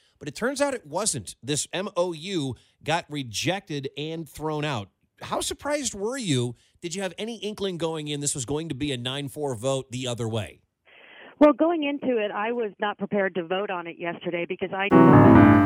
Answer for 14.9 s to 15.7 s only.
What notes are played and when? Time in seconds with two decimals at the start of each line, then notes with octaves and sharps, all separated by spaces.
14.91 C3 E3 F#3
15.07 B2 D3
15.13 A1
15.24 A2 C3
15.35 G2
15.41 A2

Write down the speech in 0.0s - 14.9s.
but it turns out it wasn't. This MOU got rejected and thrown out. How surprised were you? Did you have any inkling going in this was going to be a 9 4 vote the other way? Well, going into it, I was not prepared to vote on it yesterday because I